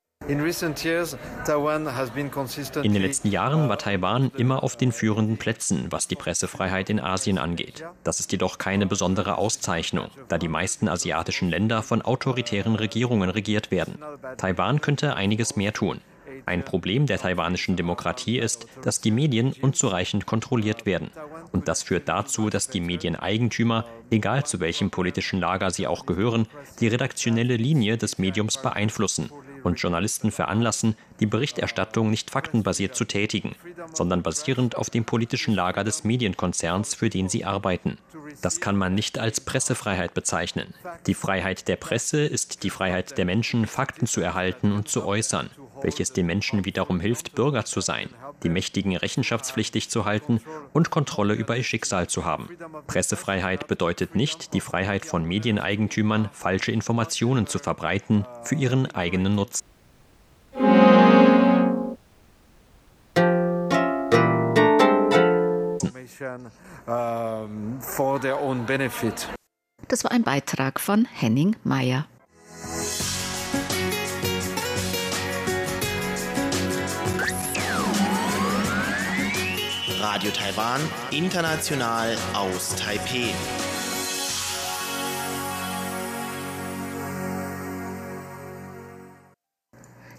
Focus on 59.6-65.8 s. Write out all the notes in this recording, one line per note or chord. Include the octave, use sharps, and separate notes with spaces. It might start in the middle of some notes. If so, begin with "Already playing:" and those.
F#3 G#3 A#3 C4 C#4
F3 G4
C#4 F4 D#5 E5
A#2 E3 G3 A#3 B4
A3 D4 A#5
G3 G#3 C4 A4 A5 C6
F3 A4 F5 F#5 A5 B5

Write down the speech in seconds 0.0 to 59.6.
In den letzten Jahren war Taiwan immer auf den führenden Plätzen, was die Pressefreiheit in Asien angeht. Das ist jedoch keine besondere Auszeichnung, da die meisten asiatischen Länder von autoritären Regierungen regiert werden. Taiwan könnte einiges mehr tun. Ein Problem der taiwanischen Demokratie ist, dass die Medien unzureichend kontrolliert werden. Und das führt dazu, dass die Medieneigentümer, egal zu welchem politischen Lager sie auch gehören, die redaktionelle Linie des Mediums beeinflussen und Journalisten veranlassen, die Berichterstattung nicht faktenbasiert zu tätigen, sondern basierend auf dem politischen Lager des Medienkonzerns, für den sie arbeiten. Das kann man nicht als Pressefreiheit bezeichnen. Die Freiheit der Presse ist die Freiheit der Menschen, Fakten zu erhalten und zu äußern, welches den Menschen wiederum hilft, Bürger zu sein, die Mächtigen rechenschaftspflichtig zu halten und Kontrolle über ihr Schicksal zu haben. Pressefreiheit bedeutet nicht die Freiheit von Medieneigentümern, falsche Informationen zu verbreiten für ihren eigenen Nutzen